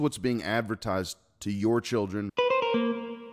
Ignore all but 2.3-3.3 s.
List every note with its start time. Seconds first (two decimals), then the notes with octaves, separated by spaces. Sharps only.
2.38 B4
2.50 C5
2.62 A#4
2.74 A#3